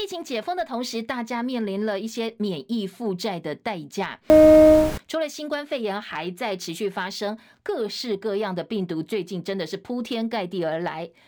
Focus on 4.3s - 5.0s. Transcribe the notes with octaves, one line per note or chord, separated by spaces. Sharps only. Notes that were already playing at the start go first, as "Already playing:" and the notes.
Already playing: D#4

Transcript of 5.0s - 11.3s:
除了新冠肺炎还在持续发生，各式各样的病毒最近真的是铺天盖地而来。